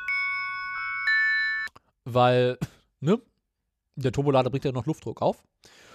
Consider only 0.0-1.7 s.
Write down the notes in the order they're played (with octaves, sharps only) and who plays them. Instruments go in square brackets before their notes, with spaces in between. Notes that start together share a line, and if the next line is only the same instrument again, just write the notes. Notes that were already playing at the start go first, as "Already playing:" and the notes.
Already playing: [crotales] C#6 F#6
C#7
C#6 E6 G6
A6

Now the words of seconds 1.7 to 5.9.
weil, ne, der Turbolader bringt ja noch Luftdruck auf.